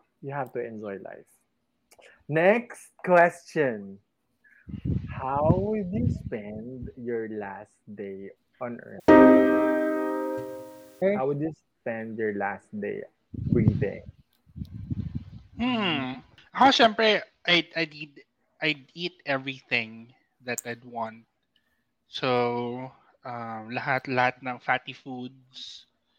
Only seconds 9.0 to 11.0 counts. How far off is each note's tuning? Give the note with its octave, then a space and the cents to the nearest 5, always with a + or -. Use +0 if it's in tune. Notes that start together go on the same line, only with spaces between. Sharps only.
C4 +0 D#4 +0 G4 +10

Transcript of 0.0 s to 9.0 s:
you have to enjoy life. Next question. How would you spend your last day on Earth?